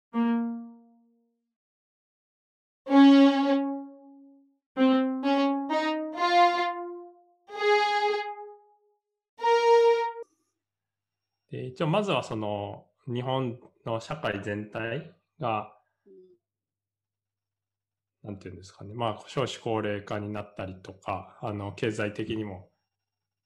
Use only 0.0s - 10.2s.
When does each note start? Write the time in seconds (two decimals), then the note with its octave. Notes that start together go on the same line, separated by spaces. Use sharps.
0.14 A#3
2.93 C#4
4.79 C4
5.25 C#4
5.71 D#4
6.18 F4
7.57 G#4
9.42 A#4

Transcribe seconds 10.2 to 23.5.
で一応まずはその日本の社会全体がなんていうんですかね、まあ、少子高齢化になったりとか、あの、経済的にも、